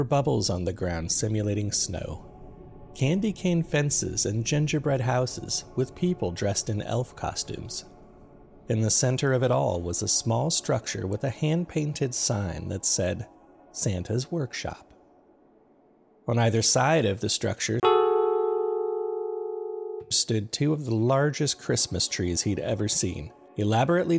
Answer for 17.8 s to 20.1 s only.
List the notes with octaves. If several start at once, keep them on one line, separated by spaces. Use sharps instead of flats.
F#4 G#4 A4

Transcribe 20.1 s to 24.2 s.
stood two of the largest Christmas trees he'd ever seen, elaborately